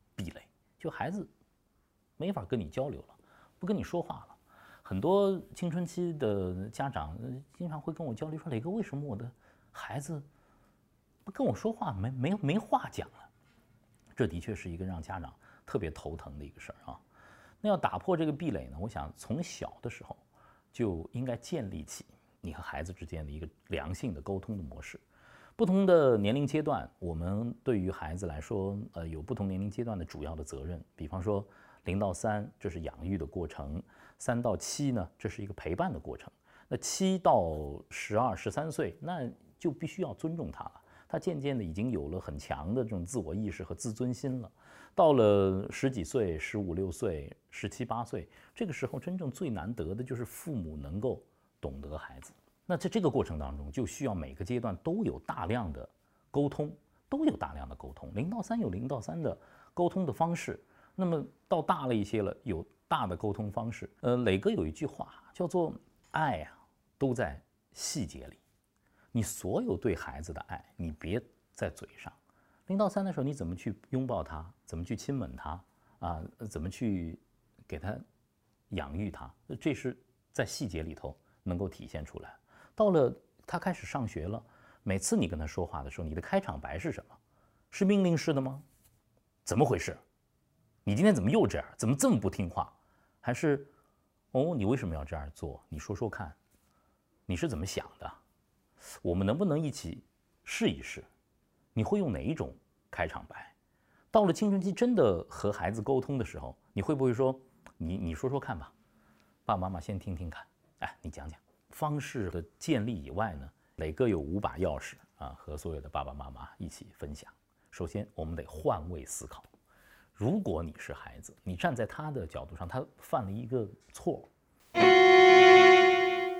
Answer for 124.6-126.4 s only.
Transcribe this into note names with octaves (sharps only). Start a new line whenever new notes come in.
F4 F#4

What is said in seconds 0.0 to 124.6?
壁垒，就孩子没法跟你交流了，不跟你说话了。很多青春期的家长经常会跟我交流说：“磊哥，为什么我的孩子不跟我说话，没没没话讲了？”这的确是一个让家长。特别头疼的一个事儿啊，那要打破这个壁垒呢，我想从小的时候就应该建立起你和孩子之间的一个良性的沟通的模式。不同的年龄阶段，我们对于孩子来说，呃，有不同年龄阶段的主要的责任。比方说，零到三这是养育的过程，三到七呢，这是一个陪伴的过程。那七到十二、十三岁，那就必须要尊重他了。他渐渐的已经有了很强的这种自我意识和自尊心了。到了十几岁、十五六岁、十七八岁，这个时候真正最难得的就是父母能够懂得孩子。那在这个过程当中，就需要每个阶段都有大量的沟通，都有大量的沟通。零到三有零到三的沟通的方式，那么到大了一些了，有大的沟通方式。呃，磊哥有一句话叫做“爱啊，都在细节里”。你所有对孩子的爱，你别在嘴上。零到三的时候，你怎么去拥抱他？怎么去亲吻他？啊，怎么去给他养育他？这是在细节里头能够体现出来。到了他开始上学了，每次你跟他说话的时候，你的开场白是什么？是命令式的吗？怎么回事？你今天怎么又这样？怎么这么不听话？还是哦，你为什么要这样做？你说说看，你是怎么想的？我们能不能一起试一试？你会用哪一种开场白？到了青春期，真的和孩子沟通的时候，你会不会说：“你你说说看吧，爸爸妈妈先听听看。”哎，你讲讲方式的建立以外呢？磊哥有五把钥匙啊，和所有的爸爸妈妈一起分享。首先，我们得换位思考。如果你是孩子，你站在他的角度上，他犯了一个错，